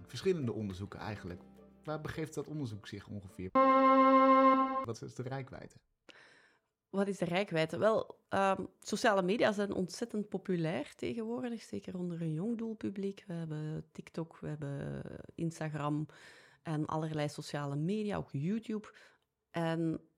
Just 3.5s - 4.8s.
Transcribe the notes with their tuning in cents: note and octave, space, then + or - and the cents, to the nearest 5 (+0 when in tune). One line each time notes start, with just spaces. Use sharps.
C4 +25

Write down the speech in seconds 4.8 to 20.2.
Wat is de rijkwijde? Wat is de rijkwijde? Wel, ehm, sociale media zijn ontzettend populair tegenwoordig, zeker onder een jong doelpubliek. We hebben TikTok, we hebben Instagram en allerlei sociale media, ook YouTube. En